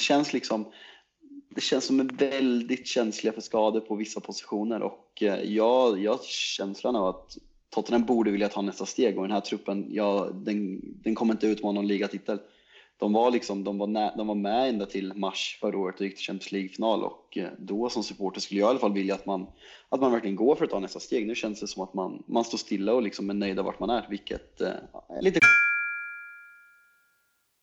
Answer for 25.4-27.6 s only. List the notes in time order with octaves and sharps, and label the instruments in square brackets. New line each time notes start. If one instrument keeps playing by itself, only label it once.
[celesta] F6 G#6 D7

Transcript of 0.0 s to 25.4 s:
känns liksom, det känns som är väldigt känsliga för skador på vissa positioner och eh, jag, jag har känslan av att Tottenham borde vilja ta nästa steg och den här truppen, ja, den, den kommer inte utmana någon ligatitel. De var, liksom, de, var nä, de var med ända till mars förra året och gick till Champions League-final och eh, då som supporter skulle jag i alla fall vilja att man, att man verkligen går för att ta nästa steg. Nu känns det som att man, man står stilla och liksom är nöjda vart man är, vilket eh, är lite